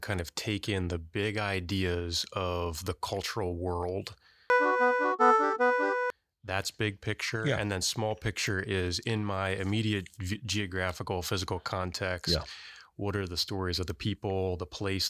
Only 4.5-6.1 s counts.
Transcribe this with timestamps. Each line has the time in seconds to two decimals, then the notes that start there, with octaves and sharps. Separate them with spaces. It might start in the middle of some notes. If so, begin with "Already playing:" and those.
Already playing: B4
4.60 D4 F#4
4.80 B3
5.00 D4 F#4
5.20 B3 A4
5.39 D4 G4
5.59 B3 B4
5.79 D4 G4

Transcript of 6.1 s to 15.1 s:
that's big picture. Yeah. And then small picture is in my immediate v- geographical, physical context. Yeah. What are the stories of the people, the place